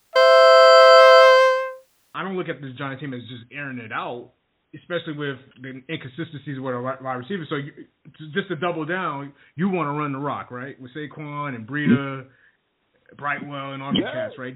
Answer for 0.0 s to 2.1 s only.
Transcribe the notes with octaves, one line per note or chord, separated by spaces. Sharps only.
C5 E5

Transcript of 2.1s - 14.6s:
I don't look at this Giants team as just airing it out especially with the inconsistencies with a wide receiver. So you, just to double down, you want to run the rock, right? With Saquon and Breida, Brightwell, and all the cats, right?